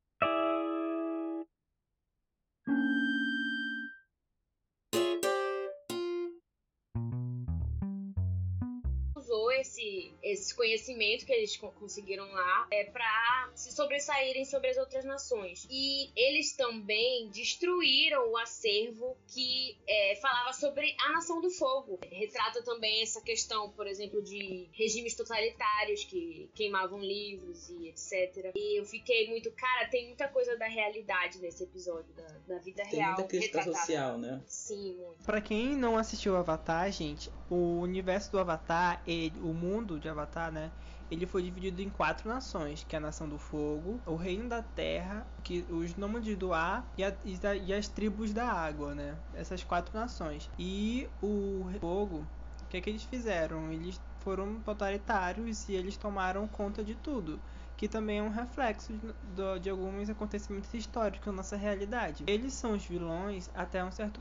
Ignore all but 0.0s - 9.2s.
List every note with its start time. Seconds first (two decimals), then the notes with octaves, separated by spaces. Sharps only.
0.22 E4 G#4 D5 E5
2.67 A#3 C#4 D4 G6
4.93 F4 G#4 C#5 D#5 E5
5.23 G4 C5 D5
5.90 F4
6.95 A#2
7.12 B2
7.48 E2
7.60 D1
7.82 G3
8.17 F#2
8.62 B3
8.84 C2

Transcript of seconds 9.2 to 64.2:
usou esse esse conhecimento que eles co- conseguiram lá é para se sobressaírem sobre as outras nações. E eles também destruíram o acervo que é, falava sobre a Nação do Fogo. Retrata também essa questão, por exemplo, de regimes totalitários que queimavam livros e etc. E eu fiquei muito, cara, tem muita coisa da realidade nesse episódio, da, da vida Tem real. muita crítica retratada. social, né? Sim, muito. Pra quem não assistiu Avatar, gente, o universo do Avatar, ele, o mundo de Avatar, né? Ele foi dividido em quatro nações, que é a nação do fogo, o reino da terra, que os nômades do ar e, a- e a- e as tribos da água, né? Essas quatro nações. E o fogo, o que é que eles fizeram? Eles foram totalitários e eles tomaram conta de tudo. Que também é um reflexo de, de alguns acontecimentos históricos na nossa realidade. Eles são os vilões até um certo